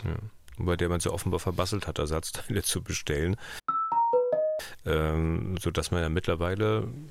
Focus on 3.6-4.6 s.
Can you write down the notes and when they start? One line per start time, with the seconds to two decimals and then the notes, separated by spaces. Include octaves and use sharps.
3.68 E6
3.92 A#5
4.13 B4
4.33 D#5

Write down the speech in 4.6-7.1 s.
ähm, sodass man ja mittlerweile